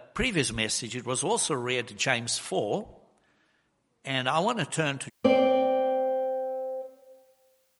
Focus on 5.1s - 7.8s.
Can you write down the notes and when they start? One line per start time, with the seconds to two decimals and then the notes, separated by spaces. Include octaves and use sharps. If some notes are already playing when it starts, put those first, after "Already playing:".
5.24 C4 C5 D5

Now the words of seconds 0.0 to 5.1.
previous message, it was also read James 4, and I want to turn to